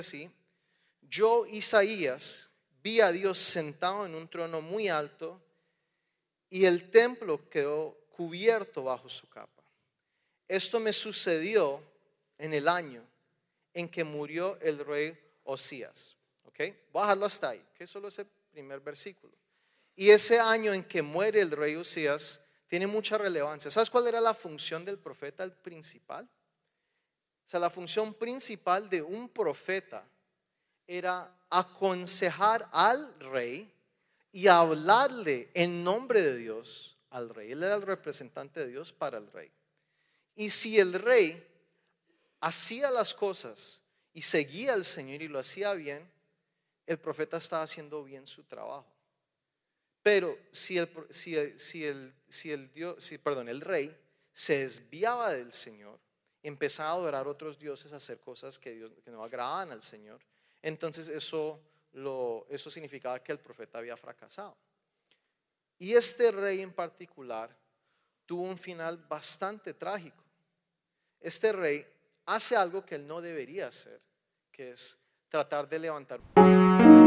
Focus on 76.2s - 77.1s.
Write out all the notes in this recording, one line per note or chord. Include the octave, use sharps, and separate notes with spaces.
F#3 G#4
A#3
D#4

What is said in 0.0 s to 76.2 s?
así, yo Isaías vi a Dios sentado en un trono muy alto y el templo quedó cubierto bajo su capa. Esto me sucedió en el año en que murió el rey Osías. ¿Ok? Dejarlo hasta ahí, que es solo ese primer versículo. Y ese año en que muere el rey Osías tiene mucha relevancia. ¿Sabes cuál era la función del profeta, el principal? O sea, la función principal de un profeta era aconsejar al rey y hablarle en nombre de Dios al rey. Él era el representante de Dios para el rey. Y si el rey hacía las cosas y seguía al Señor y lo hacía bien, el profeta estaba haciendo bien su trabajo. Pero si el, si el, si el, Dios, si, perdón, el rey se desviaba del Señor, empezaba a adorar a otros dioses, a hacer cosas que, Dios, que no agradaban al Señor, entonces eso, lo, eso significaba que el profeta había fracasado. Y este rey en particular tuvo un final bastante trágico. Este rey hace algo que él no debería hacer, que es tratar de levantar